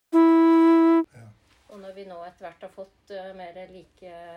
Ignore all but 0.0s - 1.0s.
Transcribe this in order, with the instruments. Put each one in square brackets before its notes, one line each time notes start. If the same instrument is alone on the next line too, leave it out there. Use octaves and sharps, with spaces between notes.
[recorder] E4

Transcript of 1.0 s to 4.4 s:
Ja. Og når vi nå etter hvert har fått mer like